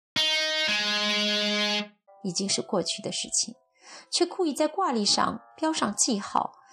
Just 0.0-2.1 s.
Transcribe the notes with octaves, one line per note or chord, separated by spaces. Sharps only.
D#4
G#3